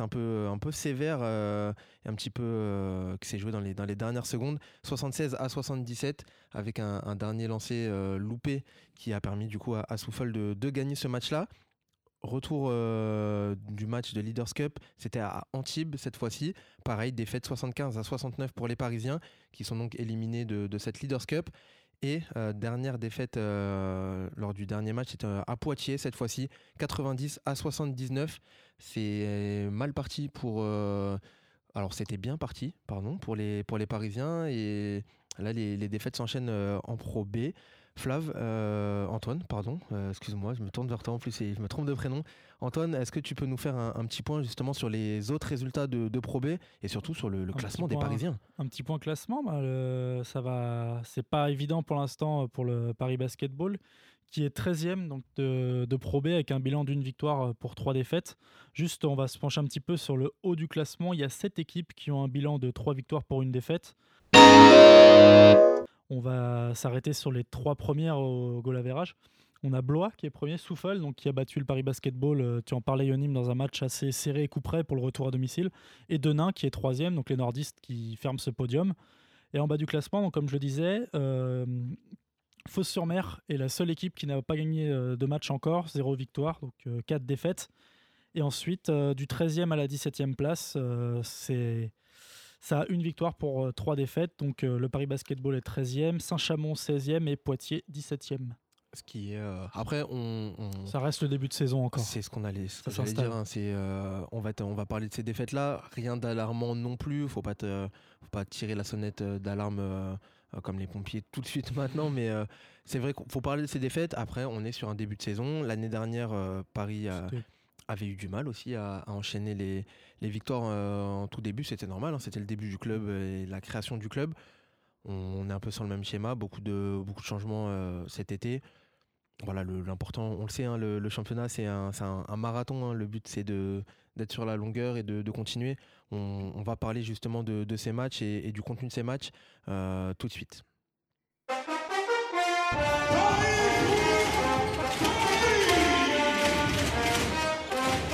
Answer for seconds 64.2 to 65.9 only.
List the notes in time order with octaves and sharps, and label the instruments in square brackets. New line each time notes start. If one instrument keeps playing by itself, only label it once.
[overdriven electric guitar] G#3 D#4 [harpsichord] B3 G#4 [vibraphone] C#4 A#5 [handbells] A#6
[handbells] F4 B4 C#5 [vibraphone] D#5